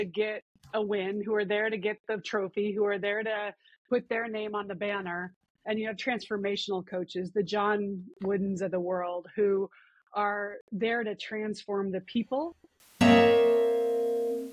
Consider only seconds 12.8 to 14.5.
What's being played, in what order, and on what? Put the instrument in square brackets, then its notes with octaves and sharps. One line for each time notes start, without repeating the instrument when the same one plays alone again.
[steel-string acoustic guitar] A#3 C4 C#5 D#5 E5 A5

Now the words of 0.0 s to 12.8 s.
to get a win who are there to get the trophy who are there to put their name on the banner and you have transformational coaches, the John Woodens of the world, who are there to transform the people.